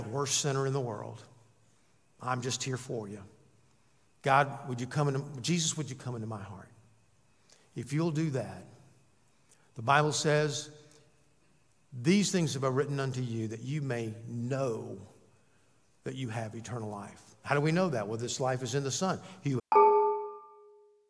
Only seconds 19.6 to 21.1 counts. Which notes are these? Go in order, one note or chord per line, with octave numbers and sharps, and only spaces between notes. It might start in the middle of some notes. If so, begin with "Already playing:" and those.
G#4 A5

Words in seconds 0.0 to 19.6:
worst sinner in the world. I'm just here for you. God, would you come into, Jesus, would you come into my heart? If you'll do that, the Bible says, These things have I written unto you that you may know that you have eternal life. How do we know that? Well, this life is in the Son. He who